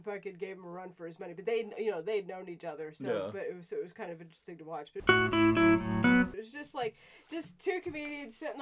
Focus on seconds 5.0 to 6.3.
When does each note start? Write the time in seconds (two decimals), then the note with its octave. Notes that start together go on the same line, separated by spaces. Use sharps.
5.09 A2 F#4
5.32 A2 E4
5.57 F#3 E4
5.80 A2
6.04 F#3 B3